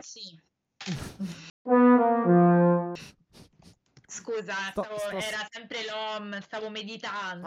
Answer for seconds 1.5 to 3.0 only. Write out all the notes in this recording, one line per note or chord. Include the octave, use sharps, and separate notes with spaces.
B3
A#3
F3